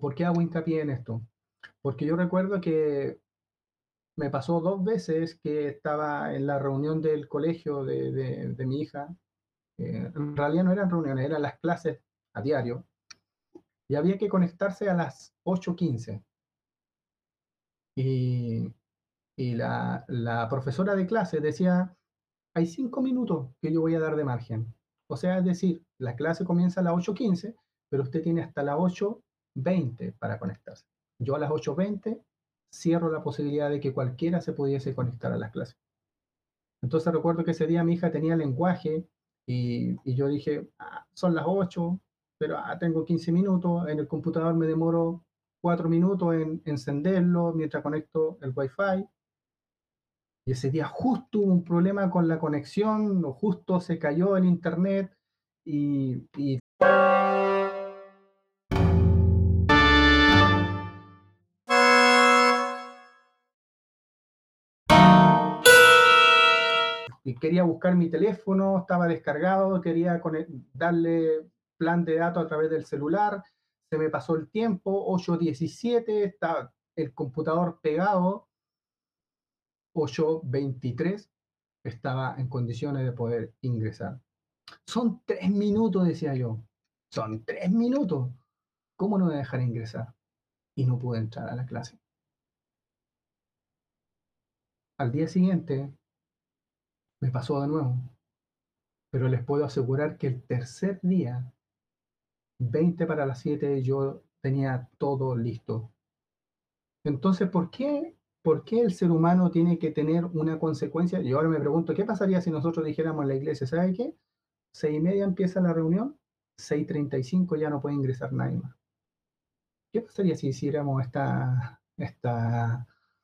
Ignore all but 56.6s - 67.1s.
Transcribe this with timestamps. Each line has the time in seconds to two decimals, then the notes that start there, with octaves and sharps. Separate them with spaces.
56.82 G3 C5 C#5 F#5 C#6 F6 G6
58.71 A1 F2
59.69 C#2 D4 A4
60.28 G2 F3
61.70 B3 C#5 C6 C#6 E6
64.90 D#3 F#3 A3 A#3 D#4
65.66 A#4 B4 E5